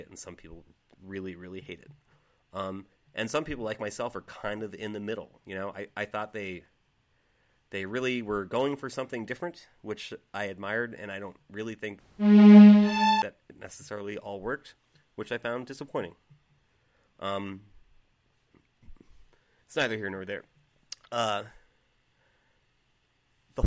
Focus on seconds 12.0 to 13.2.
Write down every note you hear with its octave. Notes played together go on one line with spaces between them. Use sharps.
G#3
A5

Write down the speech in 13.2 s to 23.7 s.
that necessarily all worked, which I found disappointing. Um, it's neither here nor there. Uh, the